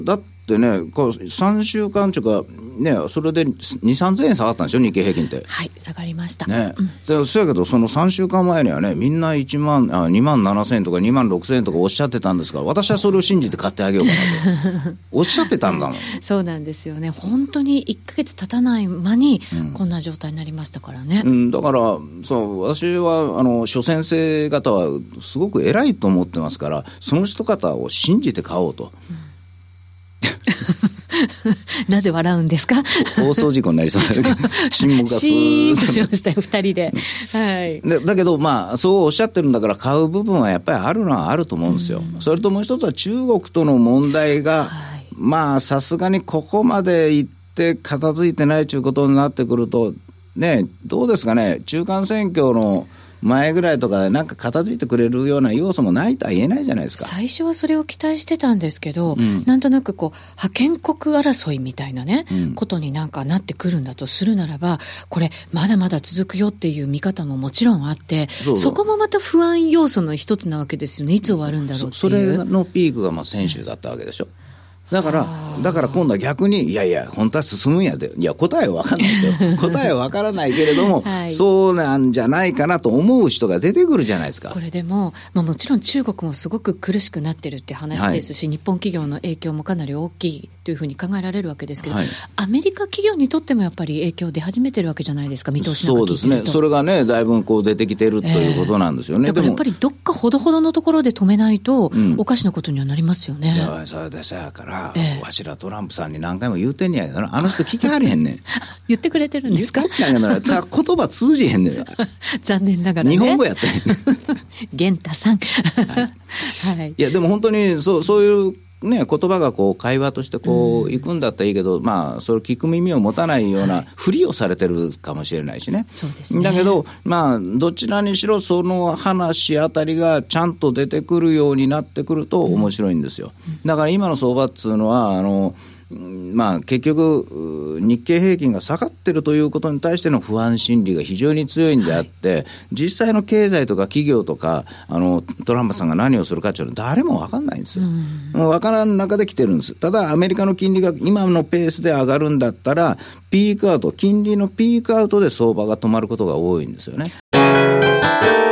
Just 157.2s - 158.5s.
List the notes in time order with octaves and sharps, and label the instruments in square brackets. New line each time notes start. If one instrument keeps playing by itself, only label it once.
[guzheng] C#3 E3 F#3 C#4 G#4 D#5
B4 G#5
C5 G5
D4 E4
A3 A#3 D#4 G4 A4